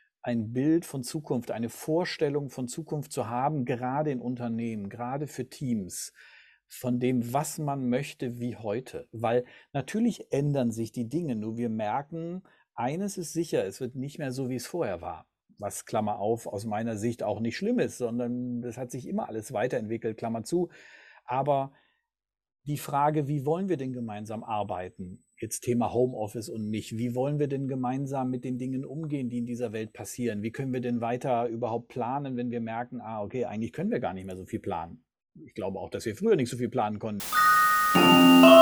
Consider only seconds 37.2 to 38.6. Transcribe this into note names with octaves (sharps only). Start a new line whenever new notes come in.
D#6 F#6 A#6
F2 A5 F7
E5 C6 C#6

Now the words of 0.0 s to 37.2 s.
ein Bild von Zukunft, eine Vorstellung von Zukunft zu haben, gerade in Unternehmen, gerade für Teams, von dem, was man möchte, wie heute. Weil natürlich ändern sich die Dinge, nur wir merken, eines ist sicher, es wird nicht mehr so, wie es vorher war was Klammer auf aus meiner Sicht auch nicht schlimm ist, sondern es hat sich immer alles weiterentwickelt, Klammer zu. Aber die Frage, wie wollen wir denn gemeinsam arbeiten? Jetzt Thema Homeoffice und nicht. Wie wollen wir denn gemeinsam mit den Dingen umgehen, die in dieser Welt passieren? Wie können wir denn weiter überhaupt planen, wenn wir merken, ah, okay, eigentlich können wir gar nicht mehr so viel planen? Ich glaube auch, dass wir früher nicht so viel planen konnten.